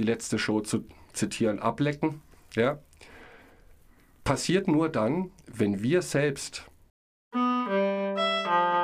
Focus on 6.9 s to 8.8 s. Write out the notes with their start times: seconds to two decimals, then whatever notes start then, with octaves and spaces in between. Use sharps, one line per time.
7.34 B3
7.69 G3
8.17 E5
8.48 F3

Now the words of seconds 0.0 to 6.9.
letzte Show zu zitieren, ablecken. Ja? passiert nur dann, wenn wir selbst